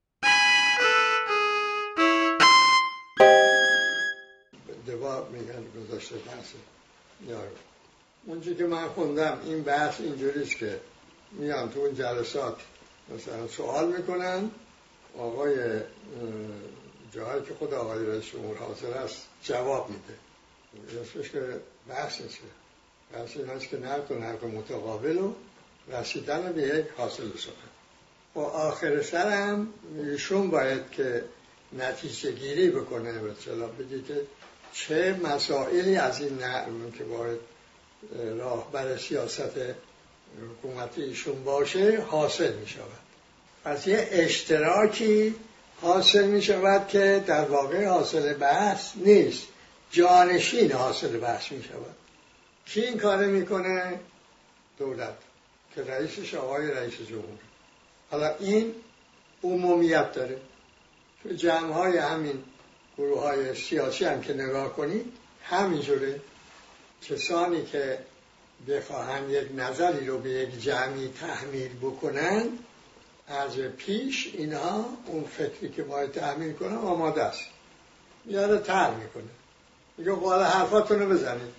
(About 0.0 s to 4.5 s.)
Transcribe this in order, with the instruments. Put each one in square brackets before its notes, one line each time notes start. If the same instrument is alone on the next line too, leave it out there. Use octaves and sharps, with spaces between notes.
[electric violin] G#5 B5
A4 B4
G#4
E4 C#5
C6
[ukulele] G4 [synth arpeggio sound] C5 D#5 [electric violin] G#6